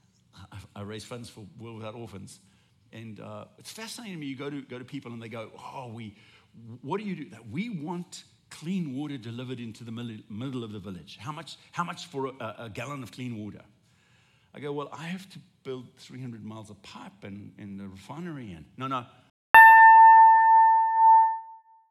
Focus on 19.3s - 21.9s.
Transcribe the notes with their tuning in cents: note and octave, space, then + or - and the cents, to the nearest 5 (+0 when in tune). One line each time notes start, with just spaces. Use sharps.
A5 +30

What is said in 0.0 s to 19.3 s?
I, I raise funds for World Without Orphans. And uh, it's fascinating to me. You go to, go to people and they go, Oh, we, what do you do? That we want clean water delivered into the middle of the village. How much, how much for a, a gallon of clean water? I go, Well, I have to build 300 miles of pipe and, and a refinery. And no, no,